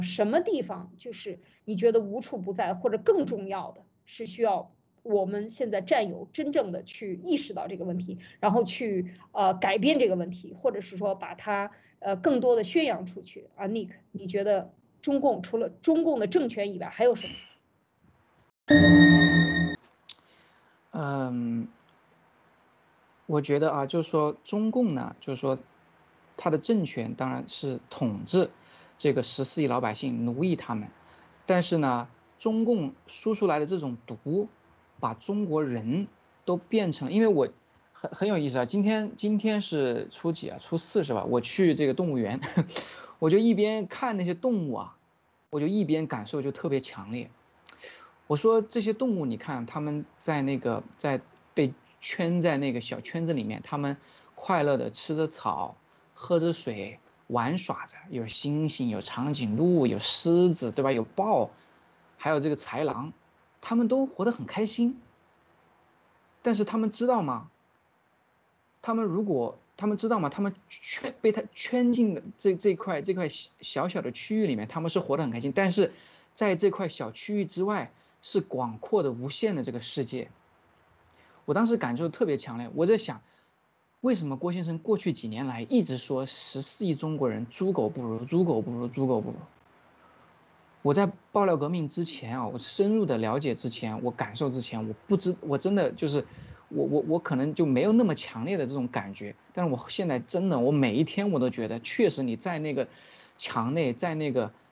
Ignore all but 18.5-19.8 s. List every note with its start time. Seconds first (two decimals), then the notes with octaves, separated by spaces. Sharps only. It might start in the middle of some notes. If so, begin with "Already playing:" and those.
18.70 E2 F3 D4 A#6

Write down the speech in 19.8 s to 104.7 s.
嗯，我觉得啊，就是说中共呢，就是说。他的政权当然是统治这个十四亿老百姓，奴役他们。但是呢，中共输出来的这种毒，把中国人都变成……因为我很很有意思啊，今天今天是初几啊？初四是吧？我去这个动物园，我就一边看那些动物啊，我就一边感受就特别强烈。我说这些动物，你看他们在那个在被圈在那个小圈子里面，他们快乐的吃着草。喝着水，玩耍着，有猩猩，有长颈鹿，有狮子，对吧？有豹，还有这个豺狼，他们都活得很开心。但是他们知道吗？他们如果他们知道吗？他们圈被他圈进的这这块这块小小的区域里面，他们是活得很开心。但是在这块小区域之外，是广阔的、无限的这个世界。我当时感受特别强烈，我在想。为什么郭先生过去几年来一直说十四亿中国人猪狗不如，猪狗不如，猪狗不如？我在爆料革命之前啊，我深入的了解之前，我感受之前，我不知我真的就是我我我可能就没有那么强烈的这种感觉。但是我现在真的，我每一天我都觉得，确实你在那个墙内，在那个。